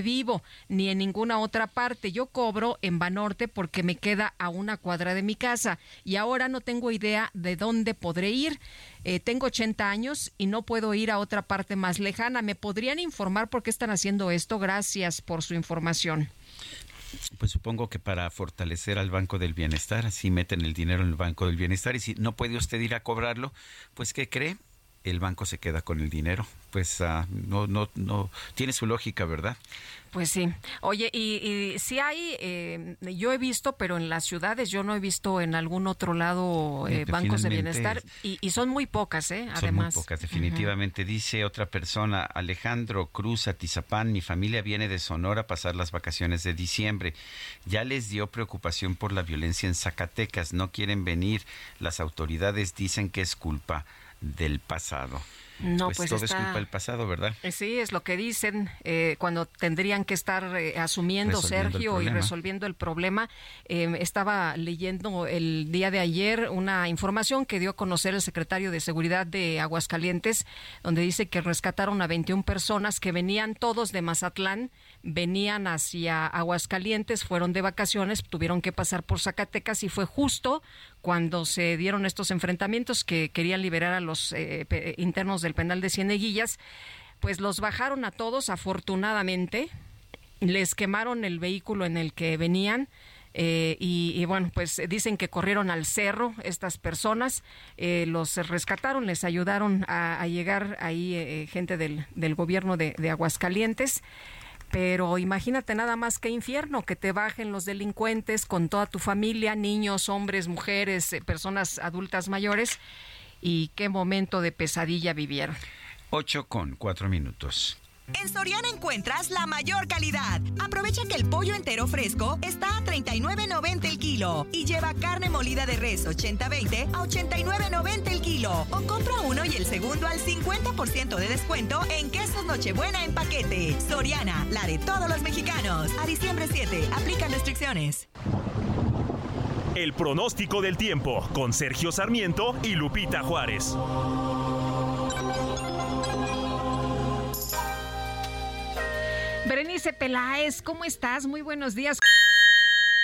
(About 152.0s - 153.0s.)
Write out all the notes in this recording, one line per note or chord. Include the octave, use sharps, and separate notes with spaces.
G#6 A#6 G7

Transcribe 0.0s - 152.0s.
vivo, ni en ninguna otra parte. Yo cobro en Banorte porque me queda a una cuadra de mi casa y ahora no tengo idea de dónde podré ir. Eh, tengo 80 años y no puedo ir a otra parte más lejana. ¿Me podrían informar por qué están haciendo esto? Gracias por su información. Pues supongo que para fortalecer al Banco del Bienestar, así meten el dinero en el Banco del Bienestar y si no puede usted ir a cobrarlo, pues ¿qué cree? El banco se queda con el dinero. Pues uh, no, no, no, tiene su lógica, ¿verdad? Pues sí. Oye, y, y si hay, eh, yo he visto, pero en las ciudades yo no he visto en algún otro lado eh, bancos de bienestar y, son muy pocas, ¿eh? Además. Son muy pocas, definitivamente. Dice otra persona, Alejandro Cruz Atizapán, mi familia viene de Sonora a pasar las vacaciones de diciembre. Ya les dio preocupación por la violencia en Zacatecas, no quieren venir. Las autoridades dicen que es culpa del pasado. No, pues, pues todo es culpa del pasado, ¿verdad? Eh, sí, es lo que dicen eh, cuando tendrían que estar eh, asumiendo Sergio y resolviendo el problema. Em, estaba leyendo el día de ayer una información que dio a conocer el secretario de Seguridad de Aguascalientes, donde dice que rescataron a 21 personas que venían todos de Mazatlán, venían hacia Aguascalientes, fueron de vacaciones, tuvieron que pasar por Zacatecas y fue justo cuando se dieron estos enfrentamientos que querían liberar a los internos de del penal de Cieneguillas, pues los bajaron a todos, afortunadamente, les quemaron el vehículo en el que venían. Eh, y, bueno, pues dicen que corrieron al cerro estas personas, eh, los rescataron, les ayudaron a, llegar ahí eh, gente del, gobierno de, Aguascalientes. Pero imagínate nada más que infierno, que te bajen los delincuentes con toda tu familia, niños, hombres, mujeres, personas adultas mayores y qué momento de pesadilla vivieron. 8 con 4 minutos. En Soriana encuentras la mayor calidad. Aprovecha que el pollo entero fresco está a 39.90 el kilo y lleva carne molida de res 80-20 a 89.90 el kilo. O compra uno y el segundo al 50% de descuento en quesos Nochebuena en paquete. Soriana, la de todos los mexicanos. A diciembre 7, aplican restricciones. El pronóstico del tiempo con Sergio Sarmiento y Lupita Juárez. Berenice Peláez, ¿cómo estás? Muy buenos días.